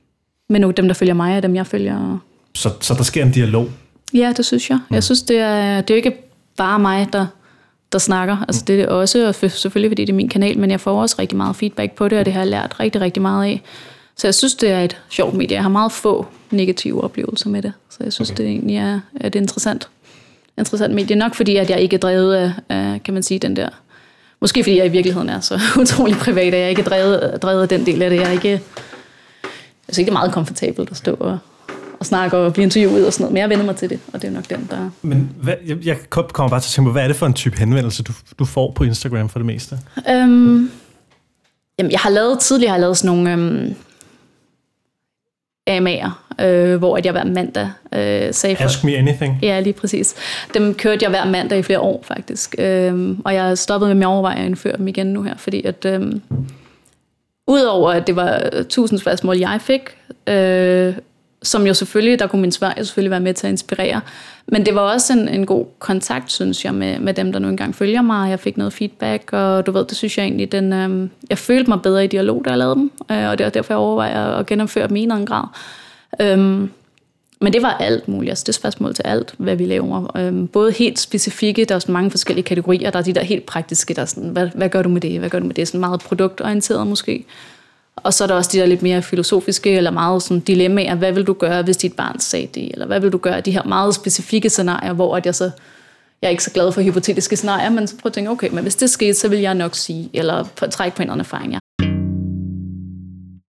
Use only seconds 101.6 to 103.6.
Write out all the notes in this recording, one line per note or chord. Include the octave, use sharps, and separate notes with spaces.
F#2 D#3